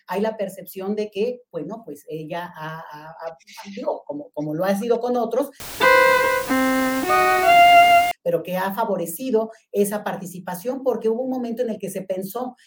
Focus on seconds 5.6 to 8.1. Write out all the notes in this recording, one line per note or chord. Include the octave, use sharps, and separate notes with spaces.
B4 C5
C4
F#4 D#5
F5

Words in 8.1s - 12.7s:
pero que ha favorecido esa participación porque hubo un momento en el que se pensó